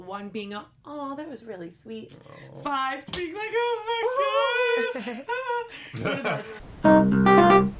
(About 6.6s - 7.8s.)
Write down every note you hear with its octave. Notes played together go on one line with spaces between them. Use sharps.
C2 D#4
C2
G4
C2 F4
G4